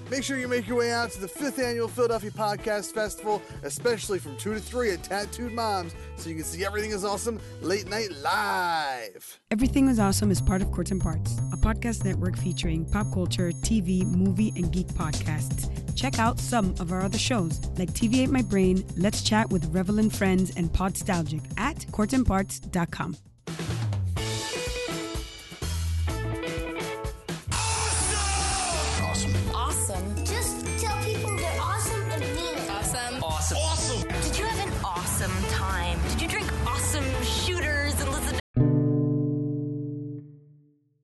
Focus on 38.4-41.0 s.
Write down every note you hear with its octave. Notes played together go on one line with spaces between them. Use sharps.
B2 D3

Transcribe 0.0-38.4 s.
Make sure you make your way out to the fifth annual Philadelphia Podcast Festival, especially from 2 to 3 at Tattooed Moms, so you can see Everything is Awesome late night live. Everything is Awesome is part of Courts and Parts, a podcast network featuring pop culture, TV, movie, and geek podcasts. Check out some of our other shows, like TV Ate My Brain, Let's Chat with Revelin Friends, and Podstalgic at courtsandparts.com.